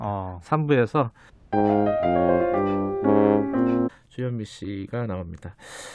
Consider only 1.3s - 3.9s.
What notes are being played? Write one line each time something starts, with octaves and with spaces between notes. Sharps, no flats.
G#2 G5
F5
D#5
F2 F5
C#5
C5
F4
G2 G4
G#2 C#4
A#2 C4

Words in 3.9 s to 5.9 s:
주현미 씨가 나옵니다.